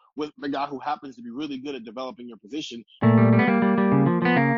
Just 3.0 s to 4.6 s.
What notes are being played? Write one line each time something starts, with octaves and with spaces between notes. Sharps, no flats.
A#2 A3
G3
G3
B3
G3 A#3
G3
G3
C#3
F3
F3 B3
C#3 A#3